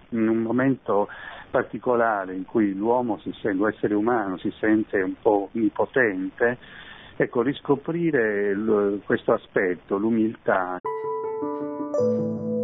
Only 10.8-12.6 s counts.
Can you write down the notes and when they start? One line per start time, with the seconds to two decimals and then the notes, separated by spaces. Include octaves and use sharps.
10.85 A4 B5
11.04 A4
11.24 A4
11.42 D4
11.61 D4
11.79 D4
11.94 D5
11.98 A2 B4
12.18 E3
12.37 A2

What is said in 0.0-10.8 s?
in, un, momento particolare in cui l'uomo, si sente, l'essere umano si sente un po' impotente, Ecco, riscoprire l- questo aspetto, l'umiltà,